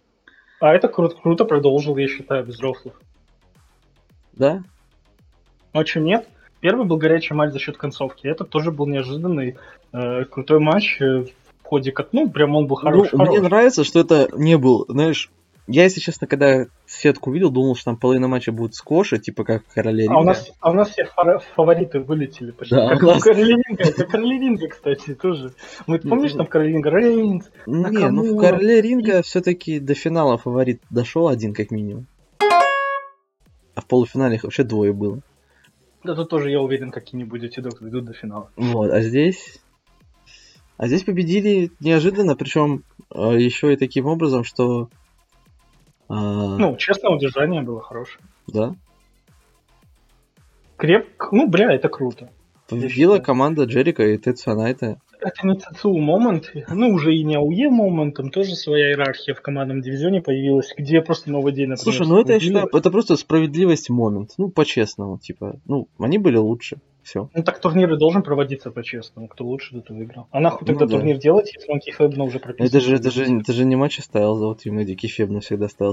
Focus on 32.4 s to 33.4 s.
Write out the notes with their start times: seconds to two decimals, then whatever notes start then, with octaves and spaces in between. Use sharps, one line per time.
32.41 G#4
32.50 F4
32.60 C#5